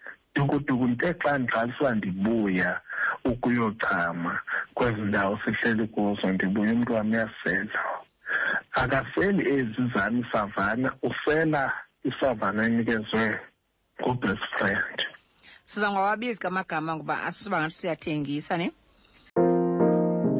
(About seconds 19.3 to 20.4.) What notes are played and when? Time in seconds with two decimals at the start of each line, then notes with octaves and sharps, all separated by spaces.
19.36 F3 C4 F4 A#4
19.80 F3 A#3 D#4 A#4
20.24 C3 D#3 G#3 D#4